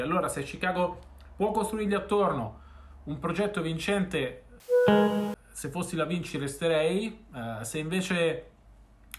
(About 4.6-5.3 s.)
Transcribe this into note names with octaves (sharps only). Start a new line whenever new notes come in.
B4
G#3 A#4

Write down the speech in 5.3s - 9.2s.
se fossi la Vinci resterei, eh, se invece